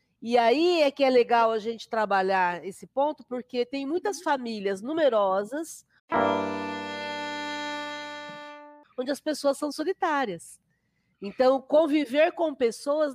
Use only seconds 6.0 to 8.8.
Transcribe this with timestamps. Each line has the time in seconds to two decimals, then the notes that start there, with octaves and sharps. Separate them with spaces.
6.12 G2 A#3 D4 E4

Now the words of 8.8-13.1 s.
onde as pessoas são solitárias. Então, conviver com pessoas